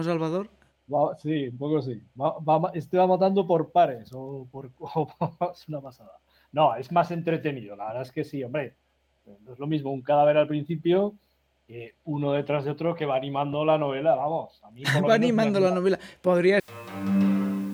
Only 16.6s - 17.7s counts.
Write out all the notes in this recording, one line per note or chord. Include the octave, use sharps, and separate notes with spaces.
A#2
G2
A#2
C3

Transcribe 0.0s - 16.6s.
Salvador? sí, un poco sí. Va, este va matando por pares o por. es una pasada. No, es más entretenido. La verdad es que sí, hombre. No es lo mismo un cadáver al principio uno detrás de otro que va animando la novela. Vamos, a mí va animando la novela. Podría